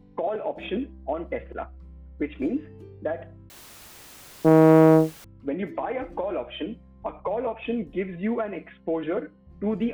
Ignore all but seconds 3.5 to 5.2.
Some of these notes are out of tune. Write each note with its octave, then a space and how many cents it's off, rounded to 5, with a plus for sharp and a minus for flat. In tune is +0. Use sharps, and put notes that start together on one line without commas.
D#3 +40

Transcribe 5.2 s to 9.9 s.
when you buy a call option, a call option gives you an exposure to the